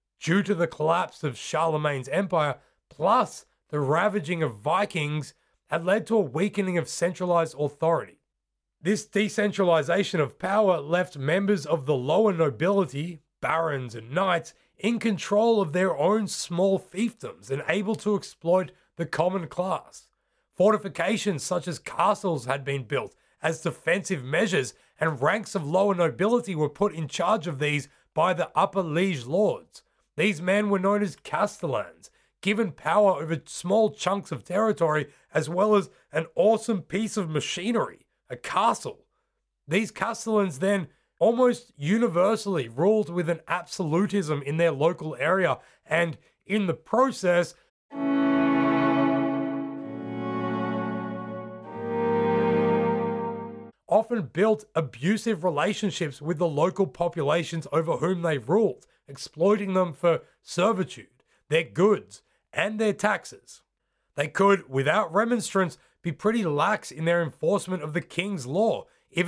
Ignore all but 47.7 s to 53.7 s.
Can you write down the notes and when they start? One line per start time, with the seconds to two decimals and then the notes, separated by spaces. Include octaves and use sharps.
47.95 C#3 E3 A3 C#4
49.81 A#2 F#3 A3 C#4 F#4
51.68 G#2 F3 A#3 D#4 G4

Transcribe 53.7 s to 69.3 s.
often built abusive relationships with the local populations over whom they ruled, exploiting them for servitude, their goods, and their taxes. They could, without remonstrance, be pretty lax in their enforcement of the king's law if